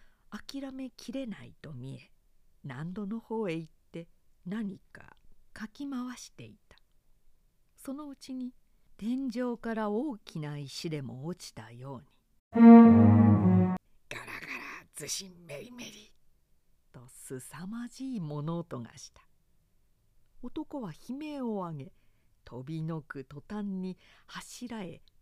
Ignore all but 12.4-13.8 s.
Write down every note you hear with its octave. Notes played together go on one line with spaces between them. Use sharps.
A#3
G#2
F#3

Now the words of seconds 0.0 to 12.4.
諦めきれないと見え難度の方へ行って何かかき回していた。そのうちに天井から大きな石でも落ちたように